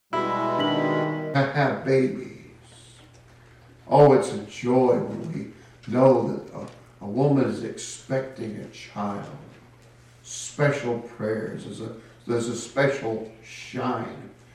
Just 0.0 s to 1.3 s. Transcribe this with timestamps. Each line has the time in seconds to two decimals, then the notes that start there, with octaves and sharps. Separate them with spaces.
0.13 B2 G3 G#3 E4
0.59 D#3 D4 B6 F#7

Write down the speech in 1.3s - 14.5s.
have babies. Oh, it's a joy when we know that a, a woman is expecting a child. Special prayers. There's a, there's a special shine